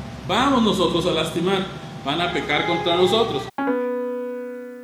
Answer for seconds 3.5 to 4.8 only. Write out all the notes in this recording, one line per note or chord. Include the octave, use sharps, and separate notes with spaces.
C#4
B3